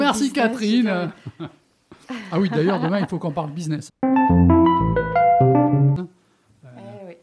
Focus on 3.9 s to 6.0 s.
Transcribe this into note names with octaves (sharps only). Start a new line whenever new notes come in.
C4
A5
F2
E4
B5
A1
B4
F5
C3
D4
C#3